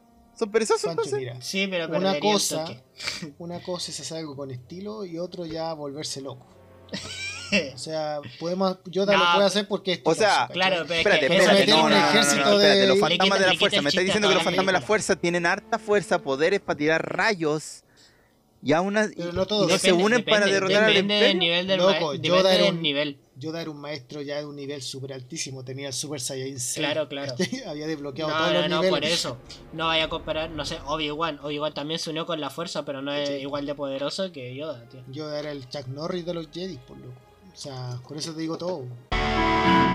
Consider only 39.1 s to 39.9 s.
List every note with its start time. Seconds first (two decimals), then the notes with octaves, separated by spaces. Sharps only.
39.12 E1 A3 F#4
39.37 E4
39.65 F#2 C3 F#3 E4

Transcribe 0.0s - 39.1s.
¿Son perezosos Pancho, entonces? mira. Sí, pero Una cosa, una cosa es hacer algo con estilo y otro ya volverse loco. O sea, podemos, Yoda No, lo puede hacer porque es o sea. Claro, pero es Espérate, espérate, no, un no, no, espérate, de- los fantasmas de la fuerza, me estás diciendo que los fantasmas de la fuerza tienen harta fuerza, poderes para tirar rayos y aún no y todos. no se Depende- unen para depende- derrotar al Depende del nivel del, Loco, Yoda era un- nivel. Yoda era un maestro ya de un nivel súper altísimo, tenía el Super Saiyan 6. Claro, claro. Había desbloqueado No, todos no, los no, niveles. por eso. No vaya a comparar, no sé, Obi-Wan. Obi-Wan también se unió con la fuerza, pero no es Sí. igual de poderoso que Yoda, tío. Yoda era el Chuck Norris de los Jedi, por loco. O sea, con eso te digo todo.